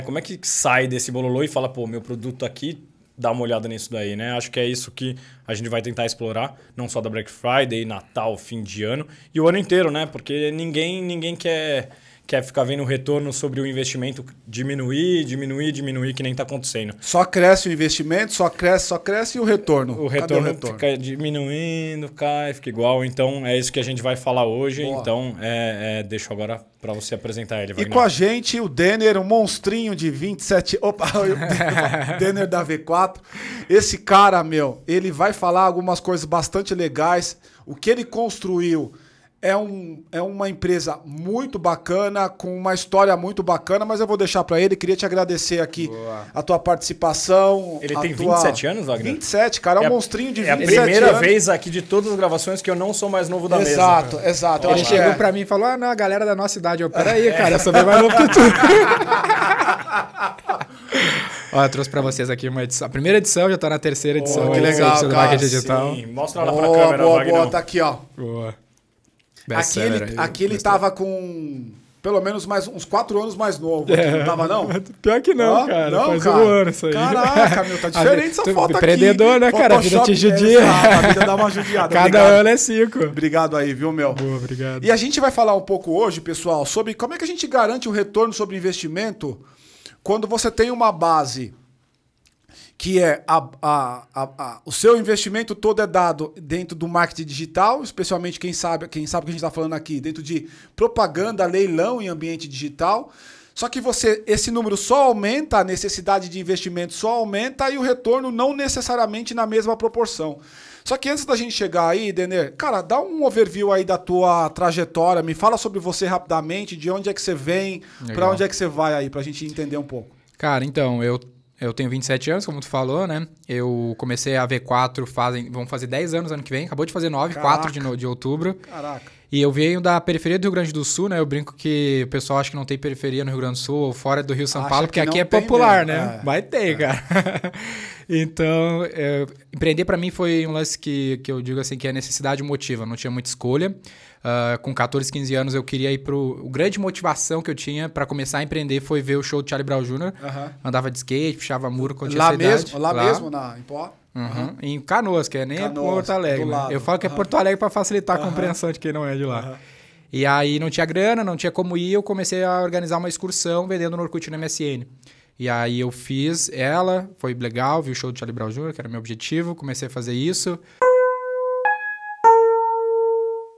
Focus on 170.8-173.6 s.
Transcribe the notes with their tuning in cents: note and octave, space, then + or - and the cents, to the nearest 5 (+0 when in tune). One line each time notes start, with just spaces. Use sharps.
B4 +40
G#5 +15
A#4 -45